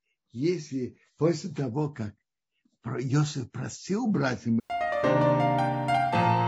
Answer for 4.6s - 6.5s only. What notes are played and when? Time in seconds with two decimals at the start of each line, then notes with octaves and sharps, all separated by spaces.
4.70 F5
4.81 D#5
4.92 D5
5.03 C3 D#3 A#3 D4 C5
5.21 D5
5.40 F5
5.58 G5
5.88 F5
5.94 G5
6.12 A#2 F3 A#3 A5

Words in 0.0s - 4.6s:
Если после того, как Иосиф простил братьям,